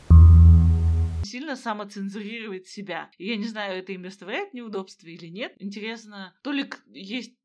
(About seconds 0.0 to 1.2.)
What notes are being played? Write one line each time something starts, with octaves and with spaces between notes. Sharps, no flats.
E2